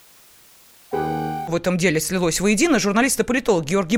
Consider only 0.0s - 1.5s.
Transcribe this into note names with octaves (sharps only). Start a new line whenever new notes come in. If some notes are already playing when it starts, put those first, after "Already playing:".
D#2 G4 G#4 B4 F#5 G5